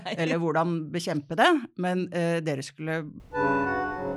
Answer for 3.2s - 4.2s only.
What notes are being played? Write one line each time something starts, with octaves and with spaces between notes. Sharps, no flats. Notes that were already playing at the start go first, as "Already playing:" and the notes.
G2 C#3 B4 A5
F#4 F#5
G#2 C#3 F#3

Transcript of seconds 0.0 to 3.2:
eller hvordan bekjempe det, men uh, dere skulle,